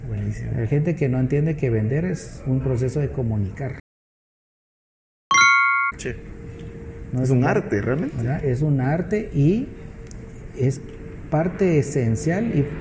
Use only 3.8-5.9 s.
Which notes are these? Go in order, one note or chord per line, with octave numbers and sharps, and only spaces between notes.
C#6 F6 C7 C#7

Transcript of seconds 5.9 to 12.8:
Sí. No es, un arte, realmente. Es un arte y es parte esencial y